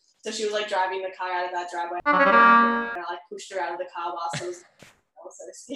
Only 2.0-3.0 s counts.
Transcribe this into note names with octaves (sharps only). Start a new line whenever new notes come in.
D4
F#3
C#4
G3
A#3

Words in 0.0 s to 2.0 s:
So she was like driving the car out of that driveway,